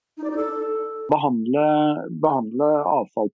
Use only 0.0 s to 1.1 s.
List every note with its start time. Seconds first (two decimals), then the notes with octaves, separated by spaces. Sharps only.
0.17 D#4
0.24 D5
0.30 D#4
0.37 A4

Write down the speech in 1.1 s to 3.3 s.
behandle, behandle avfall